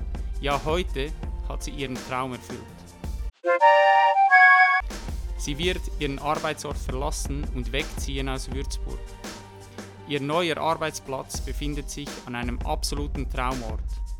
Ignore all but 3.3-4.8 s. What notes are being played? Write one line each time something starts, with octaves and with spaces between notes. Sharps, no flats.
F4 C5
D5 G5 A#5
G5
F#5 C#6 G#6